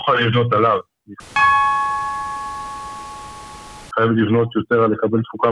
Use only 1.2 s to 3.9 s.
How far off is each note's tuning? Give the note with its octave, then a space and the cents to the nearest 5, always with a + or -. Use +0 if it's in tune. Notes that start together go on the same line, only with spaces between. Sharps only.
G#5 +30 C#6 +0